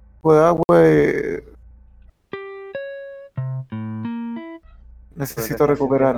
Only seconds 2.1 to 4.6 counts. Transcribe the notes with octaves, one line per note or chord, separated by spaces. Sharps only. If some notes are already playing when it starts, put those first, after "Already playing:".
G4
C#5
C3
A2
A#3
E4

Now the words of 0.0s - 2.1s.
de agua te